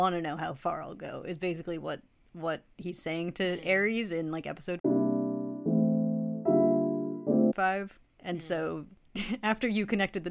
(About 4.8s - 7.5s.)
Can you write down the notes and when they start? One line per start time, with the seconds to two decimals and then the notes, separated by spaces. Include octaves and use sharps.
4.84 C3 G3 A#3 D4 E4 D5
5.65 E3 A3 C4
6.45 D3 G3 A#3 E4 F4 E5
7.26 D3 A3 C4 D4 F4 D5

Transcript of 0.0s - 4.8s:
want to know how far I'll go is basically what what he's saying to Ares in like episode